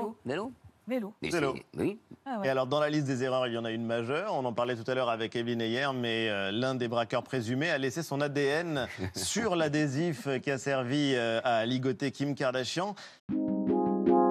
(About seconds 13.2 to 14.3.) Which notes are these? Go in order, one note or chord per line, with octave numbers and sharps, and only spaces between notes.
G#3 C4 D#4
G3
C4 F4 G#4
G3
C4 F4 G#4